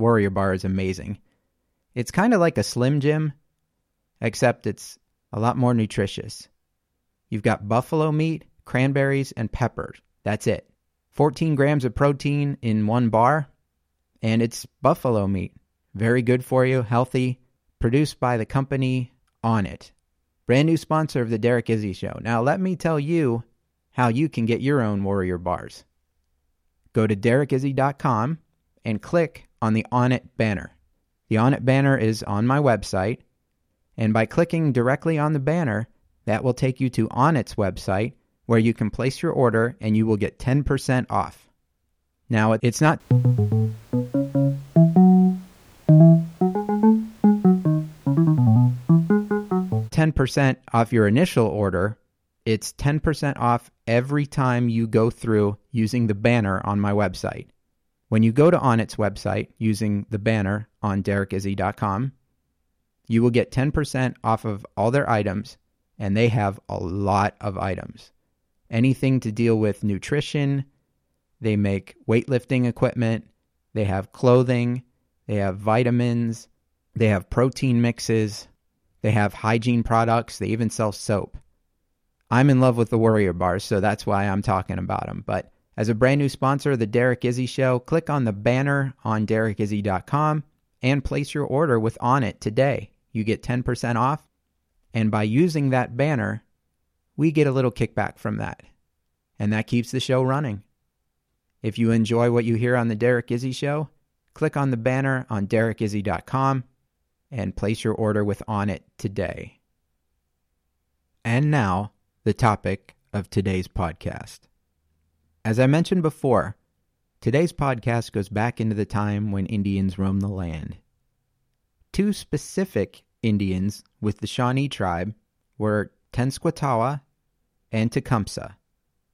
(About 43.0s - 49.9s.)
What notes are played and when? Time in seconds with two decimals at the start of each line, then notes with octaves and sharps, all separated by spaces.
43.11 B2
43.25 B2
43.38 G#2
43.52 A2
43.93 B2
44.14 C#3
44.35 C#3
44.76 E3
44.96 F#3
45.89 D#3
46.00 E3
46.41 F#3
46.55 G#3
46.69 G#3
46.83 A3
47.24 G#3
47.45 F#3
47.65 D#3
48.07 C#3
48.17 E3
48.27 D#3
48.38 B2
48.47 A2
48.56 B2
48.89 E3
49.10 G#3
49.31 G#3
49.51 F#3
49.72 A2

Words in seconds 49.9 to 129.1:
10% off your initial order, it's 10% off every time you go through using the banner on my website. When you go to Onnit's website using the banner on derekizzi.com, you will get 10% off of all their items, and they have a lot of items. Anything to deal with nutrition, they make weightlifting equipment, they have clothing, they have vitamins, they have protein mixes, they have hygiene products, they even sell soap. I'm in love with the Warrior bars, so that's why I'm talking about them. But as a brand new sponsor of the Derek Izzi Show, click on the banner on derekizzi.com and place your order with Onnit today. You get 10% off, and by using that banner, we get a little kickback from that. And that keeps the show running. If you enjoy what you hear on the Derek Izzi Show, click on the banner on derekizzi.com and place your order with Onnit today. And now, the topic of today's podcast. As I mentioned before, today's podcast goes back into the time when Indians roamed the land. Two specific Indians with the Shawnee tribe were Tenskwatawa and Tecumseh.